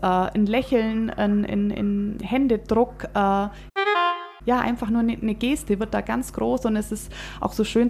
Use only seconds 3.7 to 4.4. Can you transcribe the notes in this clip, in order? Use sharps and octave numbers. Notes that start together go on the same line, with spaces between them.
G4
G#4
F4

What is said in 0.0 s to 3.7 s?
Äh, ein Lächeln, ein, ein, ein Händedruck, äh, ja,